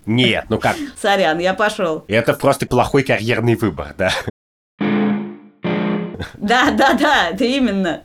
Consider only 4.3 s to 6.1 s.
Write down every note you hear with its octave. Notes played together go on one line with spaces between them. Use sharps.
G#3 D4 F4 A4
F3 G#3 D4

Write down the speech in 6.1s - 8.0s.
Да, да, да, ты именно.